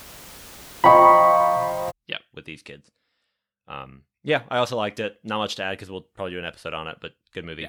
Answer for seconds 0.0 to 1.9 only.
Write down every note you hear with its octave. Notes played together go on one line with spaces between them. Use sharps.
F3 D#5 G5 A#5 B5 C#6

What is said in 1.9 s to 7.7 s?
Yeah, with these kids. Um, yeah, I also liked it. Not much to add because we'll probably do an episode on it, but good movie.